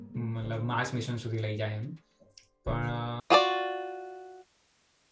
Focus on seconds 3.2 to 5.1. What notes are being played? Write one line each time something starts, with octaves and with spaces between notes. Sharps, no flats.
F4 F#4 G#4 D5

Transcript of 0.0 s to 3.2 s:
મતલબ માસ મિશન સુધી લઈ જાય એમ. પણ